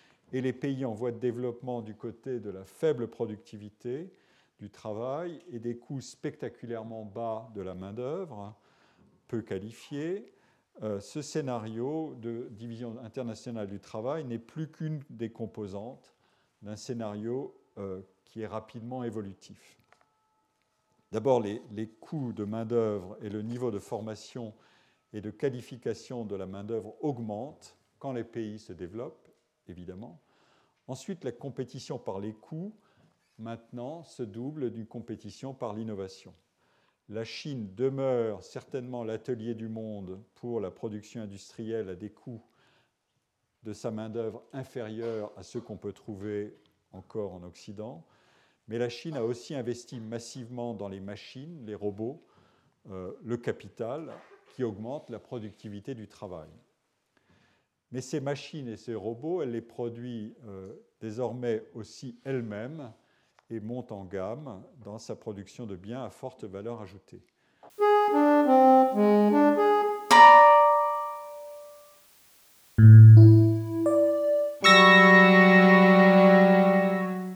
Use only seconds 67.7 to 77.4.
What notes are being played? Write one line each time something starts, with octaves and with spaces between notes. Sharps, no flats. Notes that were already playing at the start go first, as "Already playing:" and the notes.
G#4
D4
C4
G#3
D4
G#4
D5 A#5 B5
A2
E4
D5
F#3 G3 C#6 E6 A#6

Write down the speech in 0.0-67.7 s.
et les pays en voie de développement du côté de la faible productivité du travail et des coûts spectaculairement bas de la main-d'œuvre, peu qualifiée, euh, ce scénario de division internationale du travail n'est plus qu'une des composantes d'un scénario euh, qui est rapidement évolutif. D'abord, les, coûts de main-d'œuvre et le niveau de formation et de qualification de la main-d'œuvre augmente quand les pays se développent, évidemment. Ensuite, la compétition par les coûts, maintenant, se double d'une compétition par l'innovation. La Chine demeure certainement l'atelier du monde pour la production industrielle à des coûts de sa main-d'œuvre inférieurs à ceux qu'on peut trouver encore en Occident. Mais la Chine a aussi investi massivement dans les machines, les robots, euh, le capital, qui augmente la productivité du travail. Mais ces machines et ces robots, elle les produit euh, désormais aussi elle-même et monte en gamme dans sa production de biens à forte valeur ajoutée.